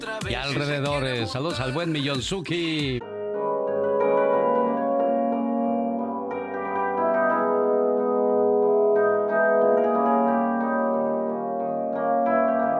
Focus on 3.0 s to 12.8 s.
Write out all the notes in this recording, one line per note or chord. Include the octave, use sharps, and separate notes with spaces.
G#2 A#4
D#3 G3 C#4 B4
G#2 C#5
B4
D#3 G3 C#4 A#4
B4
A#2 A#4
B4
A#3 C#4
C#5
A#2 A#4
A#3 C#4 A#4
G2
G3 B3
G2 A#4
G4
G3 B3
G4
B2 E4
D#4
G#3 B3 D#4 E4
B2
G#3 B3 D#4
G#2
E3 G#3 B3
G#2 D#4
E3 G#3 B3 D#4
A#2
A#4
G#4
G3 A#3 C#4
G#4
A#2 G4
G3 A#3 C#4 D#4
D#3
A#3 C#4
D#3
A#3 C#4
G2 E4
G4
D#3 A#3